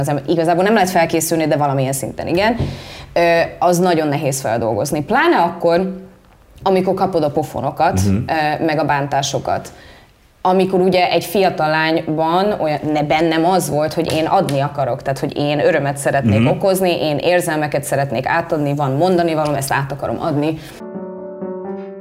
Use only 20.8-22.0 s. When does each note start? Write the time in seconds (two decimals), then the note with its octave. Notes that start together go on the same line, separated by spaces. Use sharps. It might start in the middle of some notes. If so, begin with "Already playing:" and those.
Already playing: F#3 A3 D4
20.94 F#3
21.18 D4
21.41 F#3
21.65 G3